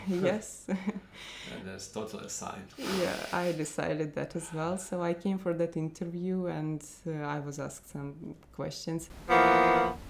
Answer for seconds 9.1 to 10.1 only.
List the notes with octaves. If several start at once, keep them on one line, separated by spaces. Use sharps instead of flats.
E3 F3 A#3 B3